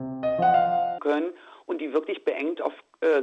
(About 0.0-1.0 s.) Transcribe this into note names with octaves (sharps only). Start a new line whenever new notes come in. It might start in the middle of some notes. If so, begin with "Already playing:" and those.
Already playing: C3
D#5
F3 F#5
F5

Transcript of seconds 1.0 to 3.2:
können und die wirklich beengt auf äh,